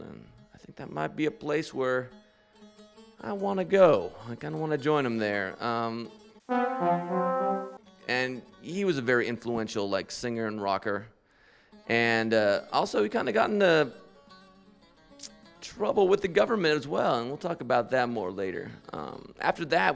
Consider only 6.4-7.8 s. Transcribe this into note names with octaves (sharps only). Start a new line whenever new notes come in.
B3 C4
F3
F#3 C4
G3